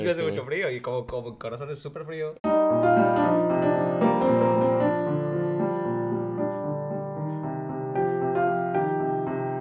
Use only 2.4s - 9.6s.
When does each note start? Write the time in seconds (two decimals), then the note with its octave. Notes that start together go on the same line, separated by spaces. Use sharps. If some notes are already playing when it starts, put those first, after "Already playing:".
2.44 G3 D#4
2.70 A#2
2.83 F4
2.97 G3
3.16 D4
3.23 F3 D#4
3.50 C3
3.62 D4
3.75 F3
4.01 G3 A#3
4.21 C4
4.28 A#2
4.41 A#3
4.54 G3
4.61 C4
4.80 F3 D4
5.06 D3
5.33 F3
5.60 G3
5.85 A#2
6.12 G3
6.37 G3 D4
6.64 D3
6.90 G3
7.16 D#3
7.43 C3
7.69 C3
7.95 F3 G4
8.21 C3
8.35 F4
8.48 F3
8.74 D#3 G4
9.00 C3
9.26 C3